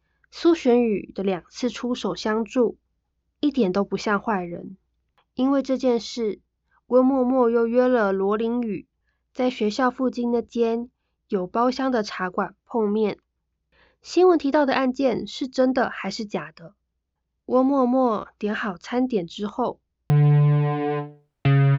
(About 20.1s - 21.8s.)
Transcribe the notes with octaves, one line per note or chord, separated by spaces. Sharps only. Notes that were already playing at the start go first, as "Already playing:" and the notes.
Already playing: D3
C#3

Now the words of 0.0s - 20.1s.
苏玄宇的两次出手相助，一点都不像坏人。因为这件事，温默默又约了罗林宇在学校附近那间有包厢的茶馆碰面。新闻提到的案件是真的还是假的？温默默点好餐点之后，